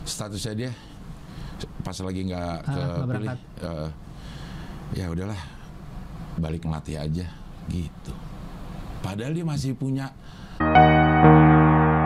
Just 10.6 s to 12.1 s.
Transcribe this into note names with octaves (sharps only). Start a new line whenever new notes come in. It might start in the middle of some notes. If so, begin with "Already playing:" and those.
Already playing: D#2 D#3 D#5
D#2 D#3 F#5
D#2 D#3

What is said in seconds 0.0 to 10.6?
statusnya dia pas lagi nggak Ah, ke nggak berangkat. ya udahlah balik ngelatih aja gitu padahal dia masih punya